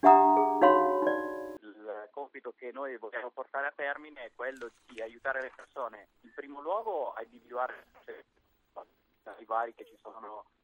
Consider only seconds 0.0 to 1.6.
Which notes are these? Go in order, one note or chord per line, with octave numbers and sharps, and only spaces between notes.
D4 G4 E5 F#5 A#5 D#6
G#4
D#4 F#4 C#5 F5 B5 C6
D#4 D5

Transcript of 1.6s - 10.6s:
il compito che noi vogliamo portare a termine è quello di aiutare le persone in primo luogo a individuare i vari che ci sono